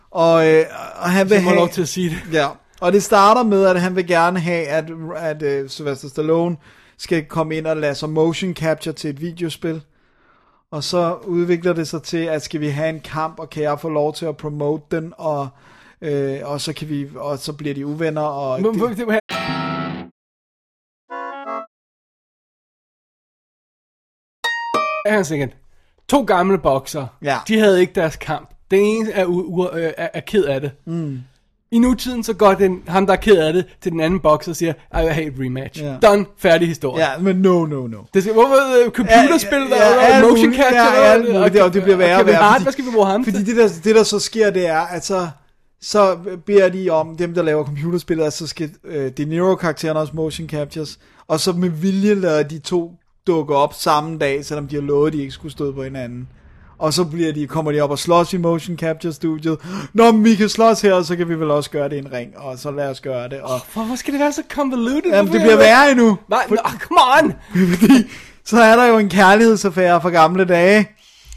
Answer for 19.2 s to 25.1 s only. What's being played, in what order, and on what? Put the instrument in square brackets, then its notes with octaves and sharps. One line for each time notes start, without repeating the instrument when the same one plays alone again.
[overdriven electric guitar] E2 F#3 [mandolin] G4 A#4 E5
[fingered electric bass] D#3 C4
[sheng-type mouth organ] C#4 F4 F5 [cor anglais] B4
[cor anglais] C#4
[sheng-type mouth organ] A#3 C#4 G#4 [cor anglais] E5
[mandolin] A#5
[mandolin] D#5 [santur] D6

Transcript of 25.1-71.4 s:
er en second. To gamle bokser. Ja. De havde ikke deres kamp. Den ene er, u, u, øh, er, er ked af det. Mm. I nutiden så går den, ham der er ked af det, til den anden bokser og siger, I vil have et rematch. Ja. Done. Færdig historie. ja, men no, no, no. Det skal, hvorfor øh, computerspil, Ja, der ja, alt motion capture, Ja, der, alt muligt. Det- og det bliver værre og Kevin værre, Hart, fordi- hvad skal vi bruge ham Fordi det der, det der så sker, det er, at så, så beder de om, dem der laver computerspil, at så skal øh, De Niro-karakteren også motion captures, og så med vilje lader de to dukke op samme dag, selvom de har lovet, at de ikke skulle stå på hinanden. Og så bliver de, kommer de op og slås i motion capture studiet. Nå, men vi kan slås her, så kan vi vel også gøre det i en ring. Og så lad os gøre det. Og, Hvorfor skal det være så convoluted? jamen, det er bliver værre endnu. Nej, no, come on! Fordi så er der jo en kærlighedsaffære fra gamle dage.